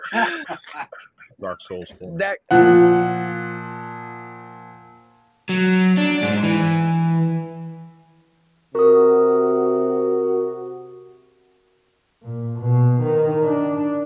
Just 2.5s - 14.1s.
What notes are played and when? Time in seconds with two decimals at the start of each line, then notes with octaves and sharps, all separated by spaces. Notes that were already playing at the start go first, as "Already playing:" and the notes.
2.51 A#2 F3 F#5
5.49 F#3
5.97 D4
6.22 G#2
6.43 E3
8.75 C3 F#4 A#4 D#6
12.23 A#2
12.59 B2
13.01 D#3
13.42 D4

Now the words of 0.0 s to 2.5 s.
Dark Souls. Dark,